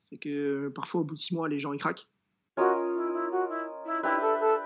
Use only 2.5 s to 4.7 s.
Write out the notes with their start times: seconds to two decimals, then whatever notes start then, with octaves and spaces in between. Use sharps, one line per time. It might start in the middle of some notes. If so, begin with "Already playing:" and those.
2.57 C#4 F4 F#4 A#4 D#5
2.95 E4
3.13 E4
3.31 F#4
3.48 E4
3.85 E4
4.03 D4 E4 G4 B4 E5
4.21 A4
4.39 A4